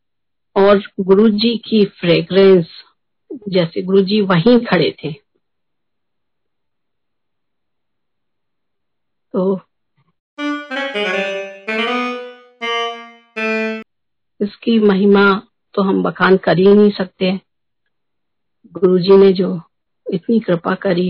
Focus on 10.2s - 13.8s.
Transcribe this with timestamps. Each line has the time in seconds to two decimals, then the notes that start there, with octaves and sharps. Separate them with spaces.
10.39 D4
10.71 C4
10.76 C#4
10.95 G#3
11.05 F#3
11.13 G3
11.68 A3
11.78 A#3
11.87 B3
12.62 A#3
13.37 A3